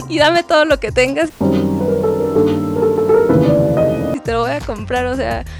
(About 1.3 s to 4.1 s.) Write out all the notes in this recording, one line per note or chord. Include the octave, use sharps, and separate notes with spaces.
F#2 D#3 G3 C4
B4
A#4
A4
A#4
G2 D#3 G3 A#3 A4
A#4
A4
A4
A4
A#4
F1 D#2 C#3 E3 B4
D5
D#5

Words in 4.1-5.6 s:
y te lo voy a comprar. O sea,